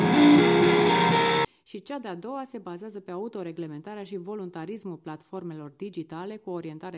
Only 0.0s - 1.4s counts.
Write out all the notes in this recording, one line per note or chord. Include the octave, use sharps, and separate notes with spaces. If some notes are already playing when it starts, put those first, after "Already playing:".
Already playing: F2 D#3 G#3
D4 F4
F4 G#4
F2 D#3 G#3 F4 G#4
G4 A#4
G4 A#4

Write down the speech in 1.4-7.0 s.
și cea de-a doua se bazează pe autoreglementarea și voluntarismul platformelor digitale cu o orientare